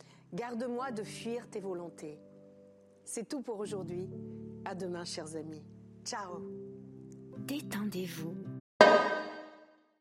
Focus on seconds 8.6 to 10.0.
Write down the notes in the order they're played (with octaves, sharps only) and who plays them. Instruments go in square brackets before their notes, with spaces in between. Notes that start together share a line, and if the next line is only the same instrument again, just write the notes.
[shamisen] D#4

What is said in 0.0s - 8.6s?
Garde-moi de fuir tes volontés. C'est tout pour aujourd'hui. À demain, chers amis. Ciao. Détendez-vous,